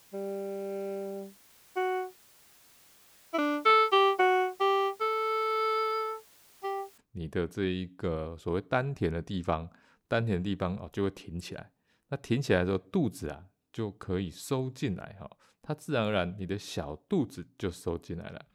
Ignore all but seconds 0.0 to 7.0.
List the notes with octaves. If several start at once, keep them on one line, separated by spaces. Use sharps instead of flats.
G3
F#4
E4
D4
A4
G4
F#4
G4
A4
G4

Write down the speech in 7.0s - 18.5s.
你的这一个所谓丹田的地方，丹田的地方哦，就会挺起来。那挺起来之后，肚子啊就可以收进来，哈，它自然而然你的小肚子就收进来了。